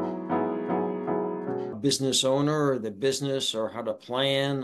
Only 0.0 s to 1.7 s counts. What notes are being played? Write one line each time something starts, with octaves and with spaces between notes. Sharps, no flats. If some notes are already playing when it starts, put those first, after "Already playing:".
Already playing: G#2 F#3 B3 E4 G#4
G#2 F#3 B3 E4 G#4
G#2 F#3 B3 E4 G#4
G#2 F#3 B3 E4 G#4
B2 G#3 C#4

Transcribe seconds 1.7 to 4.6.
business owner or the business or how to plan